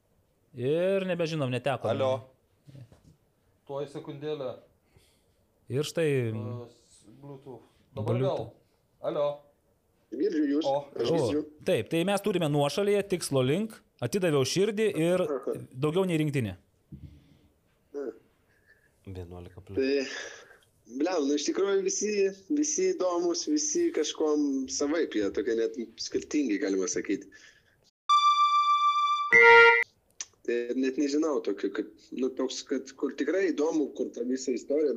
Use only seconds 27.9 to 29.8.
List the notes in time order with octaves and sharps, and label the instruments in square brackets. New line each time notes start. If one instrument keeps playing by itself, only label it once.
[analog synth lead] D6
[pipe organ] A#4 [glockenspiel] B6 C7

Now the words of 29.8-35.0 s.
Tai net nežinau, tokio, kad, nu, toks, kad kur tikrai įdomu, kur ta visa istorija,